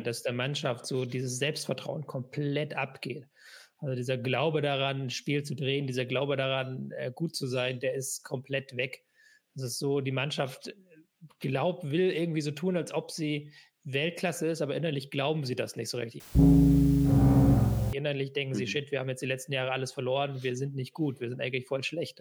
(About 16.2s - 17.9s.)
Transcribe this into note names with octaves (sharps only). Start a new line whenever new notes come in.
B1 C#3 E3
F1 C2 A2